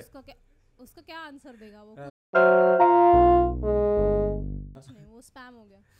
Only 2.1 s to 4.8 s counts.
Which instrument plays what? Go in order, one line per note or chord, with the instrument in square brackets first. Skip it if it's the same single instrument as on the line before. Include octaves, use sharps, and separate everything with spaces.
[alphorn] F#3 [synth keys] C5 E5 F6
[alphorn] F4 [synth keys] F5 A#5
[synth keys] B1
[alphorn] G#3
[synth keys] G1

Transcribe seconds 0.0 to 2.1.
उसका क्या उसका क्या answer देगा वो हाँ.